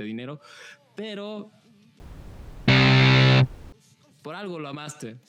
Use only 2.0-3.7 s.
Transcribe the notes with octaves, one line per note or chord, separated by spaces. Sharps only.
C3 G3